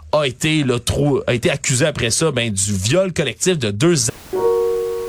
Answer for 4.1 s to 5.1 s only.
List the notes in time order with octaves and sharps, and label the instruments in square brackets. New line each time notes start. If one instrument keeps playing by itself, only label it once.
[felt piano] F#4 A#4